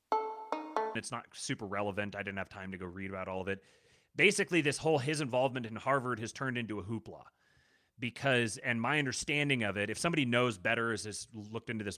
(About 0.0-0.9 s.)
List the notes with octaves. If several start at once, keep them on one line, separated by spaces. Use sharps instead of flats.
A4
D#4
A3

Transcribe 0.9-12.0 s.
It's not super relevant. I didn't have time to go read about all of it. Basically, this whole his involvement in Harvard has turned into a hoopla because, and my understanding of it, if somebody knows better, has, has looked into this